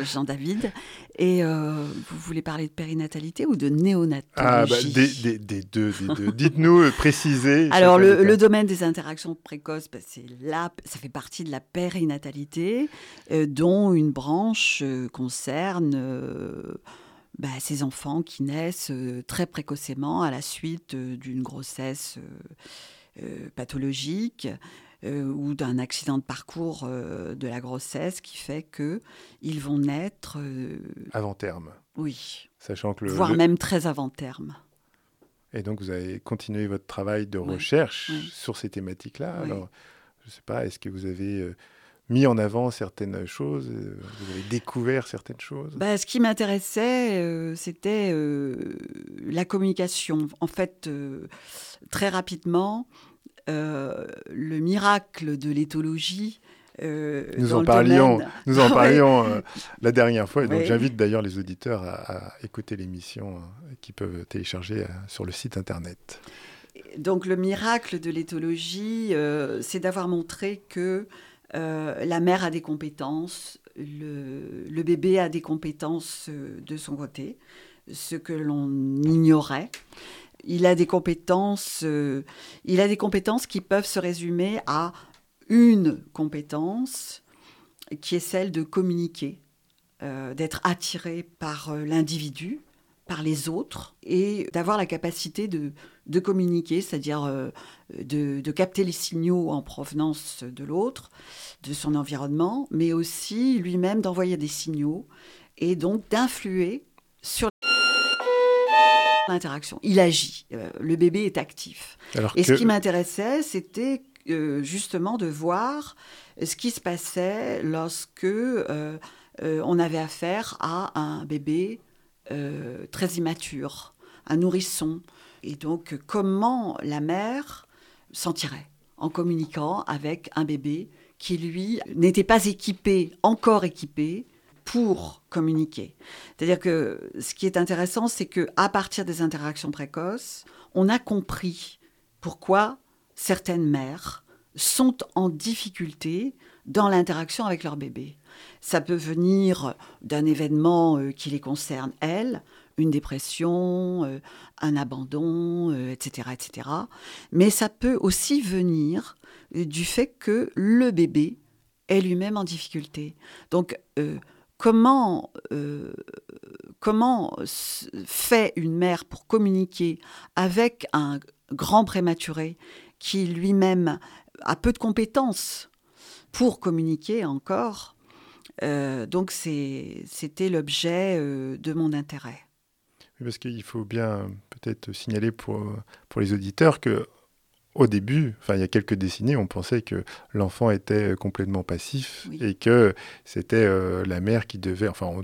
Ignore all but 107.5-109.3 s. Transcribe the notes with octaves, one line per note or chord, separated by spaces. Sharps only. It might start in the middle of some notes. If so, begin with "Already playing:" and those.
F6
B4
D#5 A5